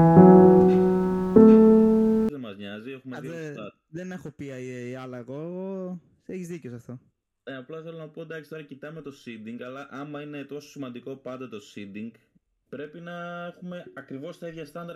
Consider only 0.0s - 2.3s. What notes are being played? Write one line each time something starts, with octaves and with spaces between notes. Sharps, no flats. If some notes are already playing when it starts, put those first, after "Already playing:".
Already playing: E3
F#3
A3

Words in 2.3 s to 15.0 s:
δεν μας νοιάζει. Έχουμε Α, δύο δεν, All-Star. δεν έχω πει ε, άλλα εγώ. Έχεις δίκιο σε αυτό. Ε, απλά θέλω να πω, εντάξει, τώρα κοιτάμε το seeding, αλλά άμα είναι τόσο σημαντικό πάντα το seeding, πρέπει να έχουμε ακριβώς τα ίδια στάνταρ